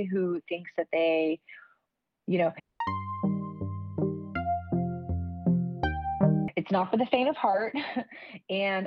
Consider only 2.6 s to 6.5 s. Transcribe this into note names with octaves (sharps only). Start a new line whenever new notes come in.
A#5
G2 C6
D#3 G3
G2
D#3 G3
F2 F5
C3 F3
F2
C3 F3
D#2 G5
D#3 G3